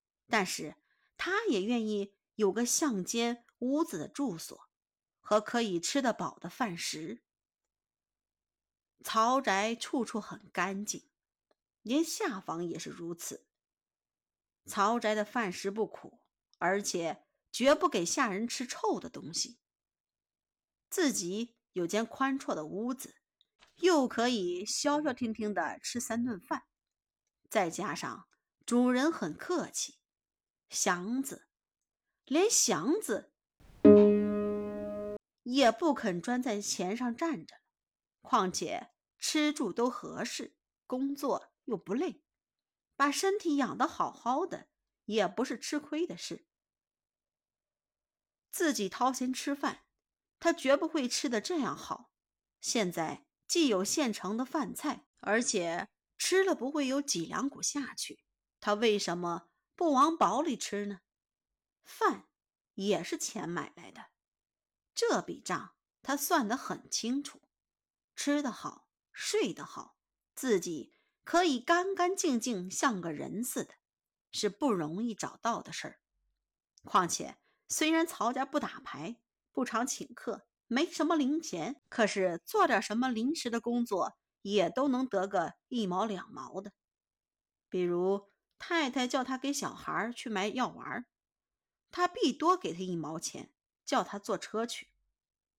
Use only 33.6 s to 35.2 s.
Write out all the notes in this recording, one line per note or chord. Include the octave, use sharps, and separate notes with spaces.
G#3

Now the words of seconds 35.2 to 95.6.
也不肯专在钱上站着了。况且吃住都合适，工作又不累，把身体养得好好的，也不是吃亏的事。自己掏钱吃饭，他绝不会吃的这样好。现在既有现成的饭菜，而且吃了不会有脊梁骨下去，他为什么不往饱里吃呢？饭也是钱买来的，这笔账他算得很清楚。吃得好，睡得好，自己可以干干净净像个人似的，是不容易找到的事儿。况且虽然曹家不打牌，不常请客。没什么零钱，可是做点什么临时的工作也都能得个一毛两毛的。比如太太叫他给小孩去买药丸，他必多给他一毛钱，叫他坐车去。